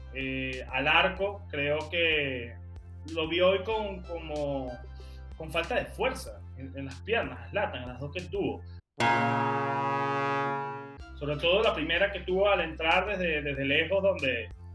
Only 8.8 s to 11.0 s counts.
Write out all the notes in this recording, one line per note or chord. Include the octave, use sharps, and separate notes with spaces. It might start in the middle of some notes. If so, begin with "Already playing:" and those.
A#2 C#3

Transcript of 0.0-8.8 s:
eh, al arco, creo que lo vi hoy con, como, con falta de fuerza en, las piernas, Latan, en las dos que tuvo.